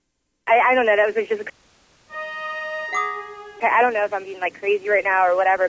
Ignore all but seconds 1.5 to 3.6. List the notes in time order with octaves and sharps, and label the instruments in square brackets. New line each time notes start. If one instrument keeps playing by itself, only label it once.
[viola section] D#5 [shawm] A#5
[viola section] G#4 [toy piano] F#5 D6 D#6